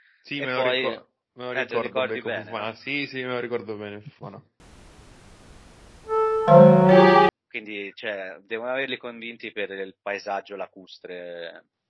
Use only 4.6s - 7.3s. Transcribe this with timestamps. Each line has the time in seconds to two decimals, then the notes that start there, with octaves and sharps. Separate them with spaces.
6.07 A4
6.48 D#3 F#3 G#3 C5
6.89 F4 G4 G#4 C#5